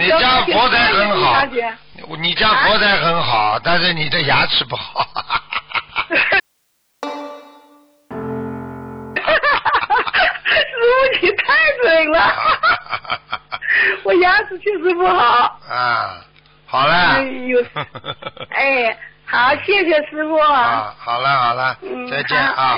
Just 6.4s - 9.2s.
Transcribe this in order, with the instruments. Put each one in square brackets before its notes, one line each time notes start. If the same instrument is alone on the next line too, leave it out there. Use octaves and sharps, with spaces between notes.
[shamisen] D4
[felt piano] F1 A3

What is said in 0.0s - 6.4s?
你家佛台很好你家佛台很好，但是你的牙齿不好。